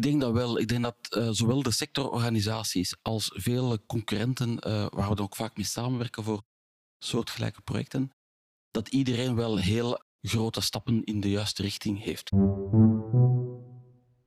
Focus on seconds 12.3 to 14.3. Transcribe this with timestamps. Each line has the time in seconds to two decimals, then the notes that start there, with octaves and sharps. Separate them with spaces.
12.32 G2
12.73 A2
13.13 B2